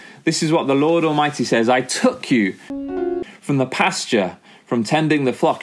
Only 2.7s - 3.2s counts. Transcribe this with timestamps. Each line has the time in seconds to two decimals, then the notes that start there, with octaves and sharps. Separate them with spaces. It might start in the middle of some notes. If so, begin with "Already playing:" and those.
Already playing: C#4
2.88 F#4
2.97 F4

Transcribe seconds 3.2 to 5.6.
from the pasture, from tending the flock.